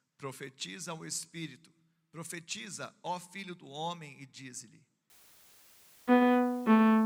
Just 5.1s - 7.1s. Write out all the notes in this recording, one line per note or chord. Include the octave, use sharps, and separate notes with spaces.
B3
A3